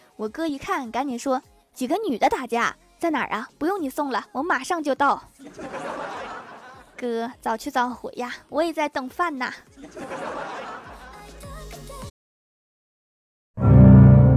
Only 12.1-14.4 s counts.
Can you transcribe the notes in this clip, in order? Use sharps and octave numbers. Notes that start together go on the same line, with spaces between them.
G#1 D2 C3 G3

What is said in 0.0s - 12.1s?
我哥一看，赶紧说：“几个女的打架在哪儿啊？不用你送了，我马上就到。”哥，早去早回呀，我也在等饭呐。